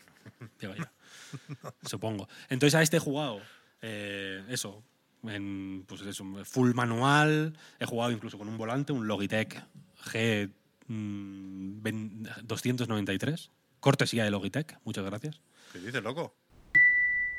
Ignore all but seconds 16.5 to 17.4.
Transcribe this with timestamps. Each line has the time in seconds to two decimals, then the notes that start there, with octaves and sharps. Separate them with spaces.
16.75 B6